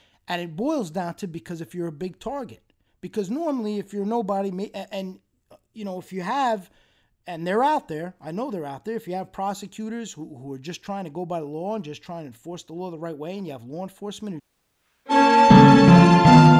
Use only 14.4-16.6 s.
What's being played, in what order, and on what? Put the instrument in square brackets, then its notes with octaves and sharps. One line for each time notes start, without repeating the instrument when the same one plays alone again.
[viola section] A#3 C#4 [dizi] A5
[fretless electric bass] C#3 G3 A#3 [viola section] C#4 A4
[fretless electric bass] F3 [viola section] F4
[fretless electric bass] D#3 B3 [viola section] F5 [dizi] A5